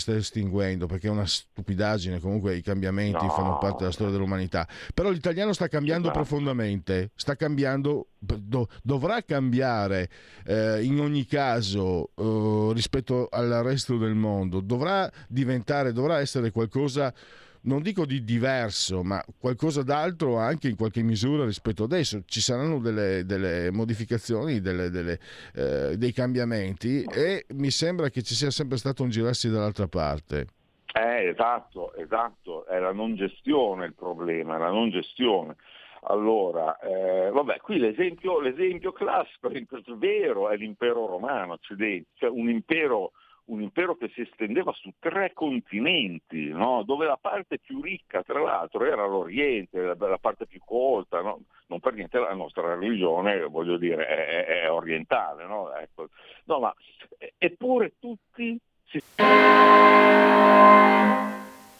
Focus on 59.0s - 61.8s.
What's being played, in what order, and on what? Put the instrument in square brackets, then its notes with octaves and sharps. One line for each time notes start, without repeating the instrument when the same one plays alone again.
[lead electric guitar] G#3 C4